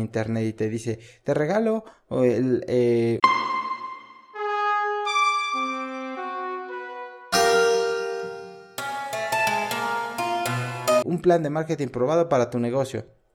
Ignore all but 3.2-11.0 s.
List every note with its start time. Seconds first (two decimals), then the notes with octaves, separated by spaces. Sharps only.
3.24 C6
4.35 G#4
5.07 D6
5.53 C4
6.16 F#4
6.69 B4
7.33 F4 G4 A#4
8.78 C#4
9.13 A3
9.32 A5
9.47 G#3
9.71 A#3
10.18 F4
10.46 B2
10.88 D#5